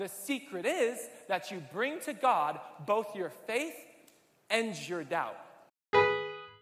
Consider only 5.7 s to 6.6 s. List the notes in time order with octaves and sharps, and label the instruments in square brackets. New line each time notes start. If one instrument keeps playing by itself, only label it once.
[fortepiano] G#4 B4